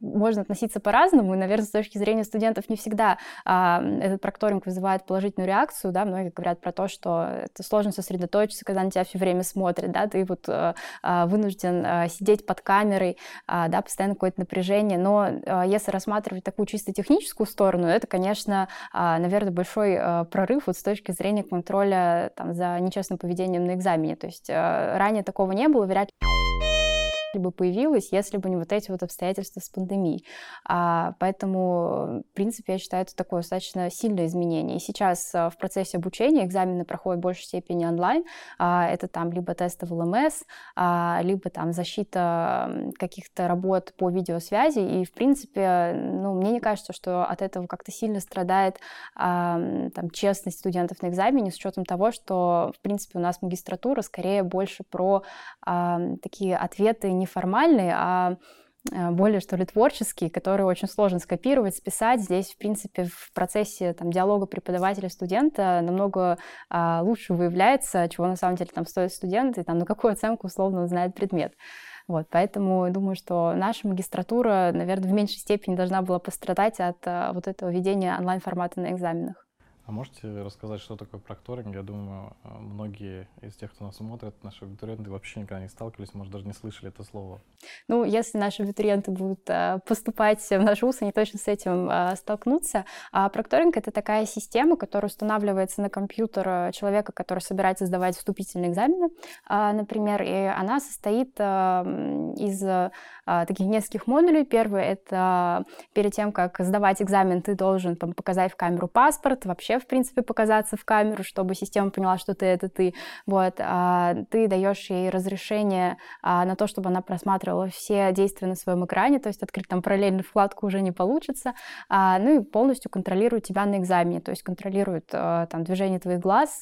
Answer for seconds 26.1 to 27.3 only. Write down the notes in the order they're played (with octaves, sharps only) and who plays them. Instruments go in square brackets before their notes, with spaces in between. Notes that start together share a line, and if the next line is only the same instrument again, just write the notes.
[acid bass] F1 [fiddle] C6
[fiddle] D#5